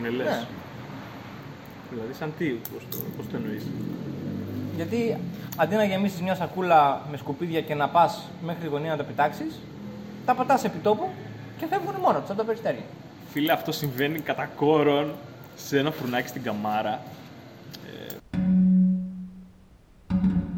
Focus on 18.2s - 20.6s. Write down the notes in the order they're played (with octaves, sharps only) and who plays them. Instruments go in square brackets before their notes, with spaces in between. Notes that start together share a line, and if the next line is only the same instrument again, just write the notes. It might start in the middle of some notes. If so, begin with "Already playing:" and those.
[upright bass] F#3
F#3
D#3
F3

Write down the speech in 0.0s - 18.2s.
λες. Ναι. Δηλαδή σαν τι, πώς το, πώς το εννοείς; Γιατί αντί να γεμίσεις μια σακούλα με σκουπίδια και να πας μέχρι τη γωνία να τα πετάξεις, τα πατάς επί τόπου και φεύγουν μόνο τους από τα περιστέρια. Φίλε, αυτό συμβαίνει κατά κόρον σε ένα φουρνάκι στην καμάρα. Ε,